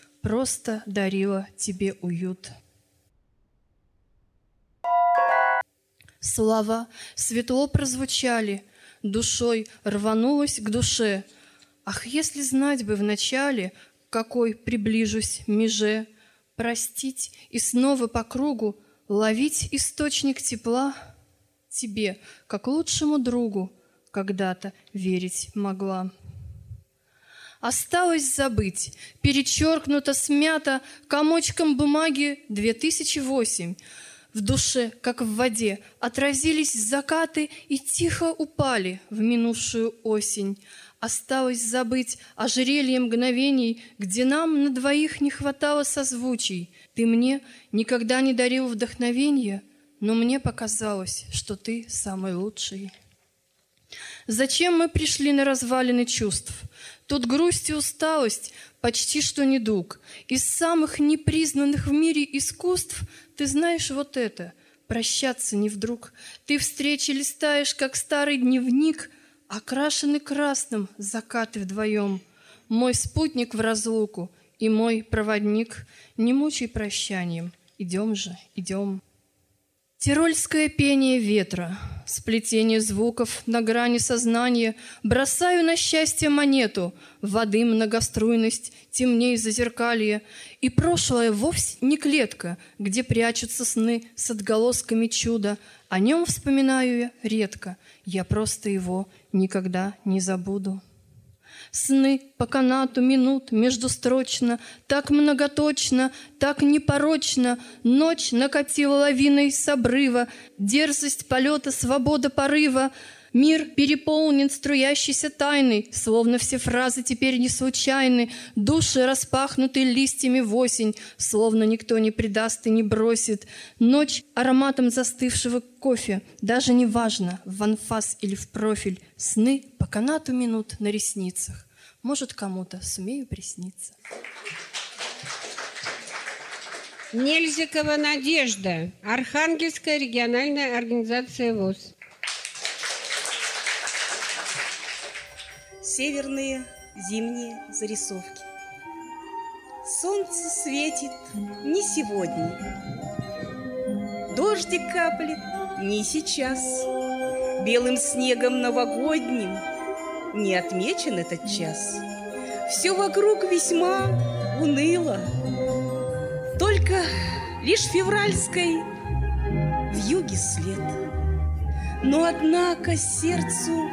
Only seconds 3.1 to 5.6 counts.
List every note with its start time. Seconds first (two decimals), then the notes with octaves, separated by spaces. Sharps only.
4.84 F5 B5
5.15 C5 A#5 C#6 G#6
5.28 E5 F#5 G5 B5 F#6 B6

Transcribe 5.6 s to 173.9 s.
Слова светло прозвучали, Душой рванулась к душе. Ах, если знать бы вначале, Какой приближусь меже, простить и снова по кругу ловить источник тепла тебе, как лучшему другу, когда-то верить могла. Осталось забыть, перечеркнуто, смято комочком бумаги 2008. В душе, как в воде, отразились закаты и тихо упали в минувшую осень. Осталось забыть ожерелье мгновений, Где нам на двоих не хватало созвучий. Ты мне никогда не дарил вдохновения, Но мне показалось, что ты самый лучший. Зачем мы пришли на развалины чувств? Тут грусть и усталость почти что недуг. Из самых непризнанных в мире искусств ты знаешь вот это— прощаться не вдруг. Ты встречи листаешь, как старый дневник, окрашенный красным, закаты вдвоем. Мой спутник в разлуку и мой проводник, не мучай прощанием, идем же, идем. Тирольское пение ветра, сплетение звуков на грани сознания, Бросаю на счастье монету, воды многоструйность, темней зазеркалье, И прошлое вовсе не клетка, где прячутся сны с отголосками чуда, О нем вспоминаю я редко, я просто его никогда не забуду. Сны по канату минут междустрочно, Так многоточно, так непорочно, Ночь накатила лавиной с обрыва, Дерзость полета, свобода порыва, Мир переполнен струящейся тайной, Словно все фразы теперь не случайны, Души распахнуты листьями в осень, Словно никто не предаст и не бросит. Ночь ароматом застывшего кофе, Даже не важно, в анфас или в профиль, Сны по канату минут на ресницах. Может, кому-то сумею присниться. Нельзикова Надежда, Архангельская региональная организация ВОЗ. Северные зимние зарисовки. Солнце светит не сегодня, Дождик каплет не сейчас, Белым снегом новогодним Не отмечен этот час. Все вокруг весьма уныло, Только лишь февральской в юге след. Но однако сердцу